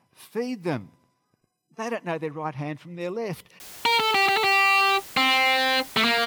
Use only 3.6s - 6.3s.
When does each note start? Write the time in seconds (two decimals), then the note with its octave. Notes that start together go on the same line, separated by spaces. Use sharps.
3.86 A#4
4.00 A4
4.15 G4
4.29 G4
4.37 A4
4.44 G4
5.17 C4
5.97 A3
6.04 A#3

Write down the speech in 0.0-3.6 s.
Feed them. They don't know their right hand from their left.